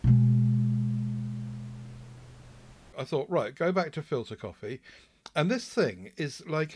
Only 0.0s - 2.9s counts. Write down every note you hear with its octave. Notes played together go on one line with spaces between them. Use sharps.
B2 G#3